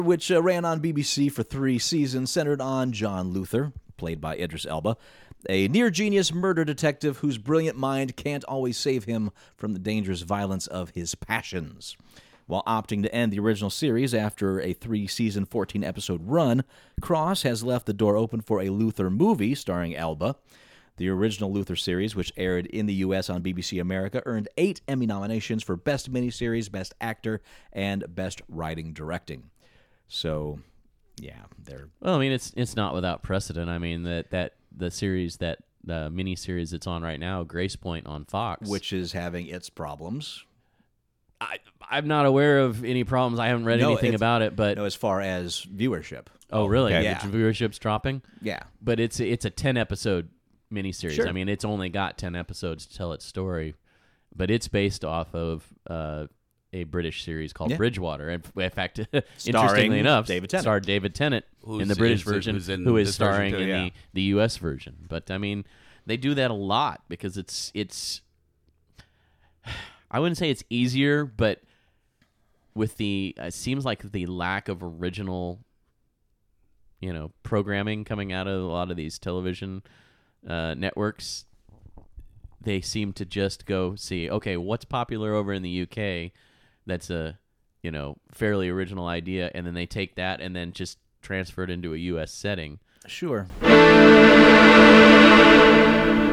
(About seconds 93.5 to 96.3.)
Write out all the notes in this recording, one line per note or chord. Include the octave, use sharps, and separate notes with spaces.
E3 A3 D4